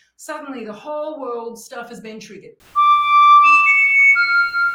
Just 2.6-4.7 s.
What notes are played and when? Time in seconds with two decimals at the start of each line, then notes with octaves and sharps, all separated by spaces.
2.76 D6
3.44 E7
3.66 C#7
4.15 F6